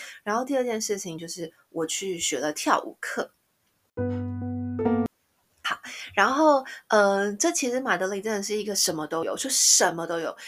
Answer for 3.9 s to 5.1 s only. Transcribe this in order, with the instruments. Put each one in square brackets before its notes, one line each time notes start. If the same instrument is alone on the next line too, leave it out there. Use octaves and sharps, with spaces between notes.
[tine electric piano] G2 [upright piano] B3 B4
[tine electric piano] B3
[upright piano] A4
[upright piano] A#3 A#4 [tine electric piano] B3